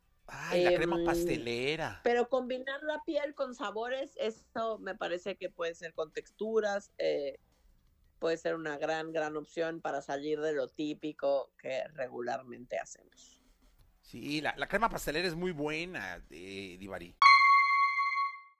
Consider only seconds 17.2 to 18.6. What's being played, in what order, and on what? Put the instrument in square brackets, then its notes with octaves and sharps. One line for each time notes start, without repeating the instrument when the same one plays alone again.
[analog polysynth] C#6 C7